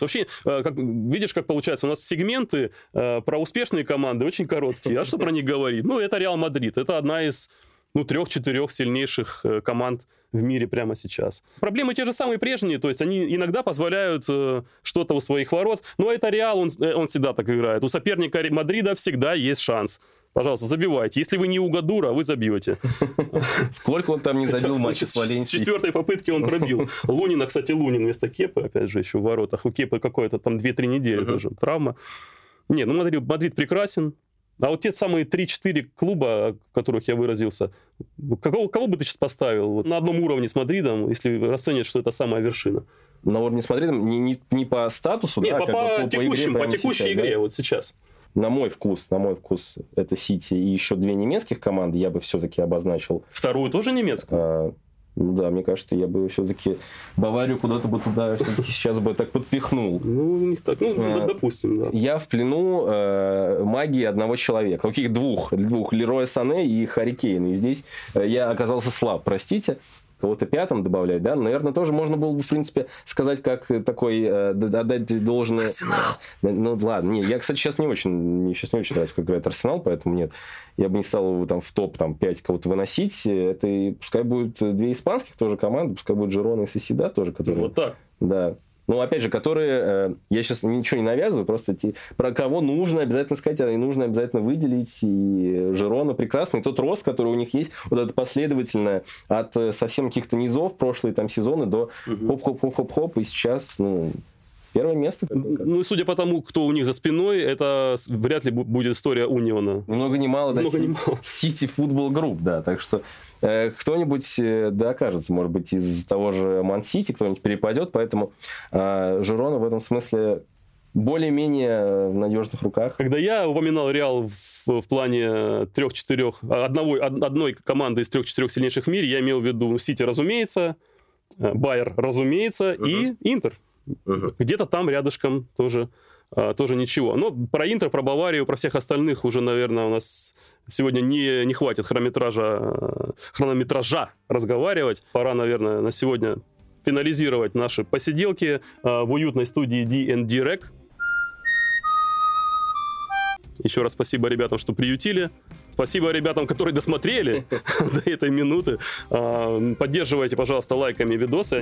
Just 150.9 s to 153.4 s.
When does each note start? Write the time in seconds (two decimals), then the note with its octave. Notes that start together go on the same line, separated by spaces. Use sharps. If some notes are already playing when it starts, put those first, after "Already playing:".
151.00 F6
151.45 A#6
151.84 D#6
152.74 D6
153.10 G5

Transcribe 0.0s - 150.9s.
Вообще, как, видишь, как получается, у нас сегменты про успешные команды очень короткие. А что про них говорить? Ну, это Реал Мадрид. Это одна из ну, трех-четырех сильнейших э, команд в мире прямо сейчас. Проблемы те же самые прежние, то есть они иногда позволяют э, что-то у своих ворот, но это Реал, он, э, он всегда так играет. У соперника Мадрида всегда есть шанс. Пожалуйста, забивайте. Если вы не Уго Дуро, вы забьете. Сколько он там не забил матча с Валенсией? С четвертой попытки он пробил. Лунина, кстати, Лунин вместо Кепы, опять же, еще в воротах. У Кепы какое-то там 2-3 недели тоже травма. Не, ну Мадрид, Мадрид прекрасен. А вот те самые 3-4 клуба, о которых я выразился, кого, кого бы ты сейчас поставил вот, на одном уровне с Мадридом, если расценишь, что это самая вершина? На уровне с Мадридом не, не, не по статусу, Нет, да, по, по, по, текущим, по, по текущей сейчас, игре да? вот сейчас. На мой вкус, на мой вкус, это Сити и еще две немецких команды я бы все-таки обозначил. Вторую тоже немецкую? А, ну да, мне кажется, я бы все-таки Баварию куда-то бы туда все-таки сейчас бы так подпихнул. Ну, у них так, ну, а, допустим, да. Я в плену э, магии одного человека. Каких двух? Двух. Лероя Сане и Харикейна. И здесь э, я оказался слаб, простите кого-то пятым добавлять, да, наверное, тоже можно было бы, в принципе, сказать, как такой, э, отдать должное... Арсенал! Ну, ладно, не, я, кстати, сейчас не очень, мне сейчас не очень нравится, как играет Арсенал, поэтому нет, я бы не стал его там в топ там, 5 кого-то выносить, это и пускай будет две испанских тоже команды, пускай будет Жирона и Соседа тоже, которые... Вот так. Да, ну, опять же, которые... Э, я сейчас ничего не навязываю, просто те, про кого нужно обязательно сказать, а и нужно обязательно выделить. И Жирона прекрасный. Тот рост, который у них есть, вот это последовательное от э, совсем каких-то низов прошлые там сезоны до хоп-хоп-хоп-хоп-хоп. И сейчас, ну, Первое место. Ну, и судя по тому, кто у них за спиной, это вряд ли будет история Униона. Много ни мало, да, City Football Group, да. Так что э, кто-нибудь, э, да, окажется, может быть, из того же Ман-Сити, кто-нибудь перепадет, поэтому э, Жирона в этом смысле более-менее в надежных руках. Когда я упоминал Реал в, в плане трех-четырех, одного, одной команды из трех-четырех сильнейших в мире, я имел в виду Сити, разумеется, Байер, разумеется, uh-huh. и Интер. Uh-huh. Где-то там рядышком тоже а, тоже ничего. Но про Интер, про Баварию, про всех остальных уже, наверное, у нас сегодня не, не хватит хронометража, хронометража разговаривать. Пора, наверное, на сегодня финализировать наши посиделки а, в уютной студии D&D Rec.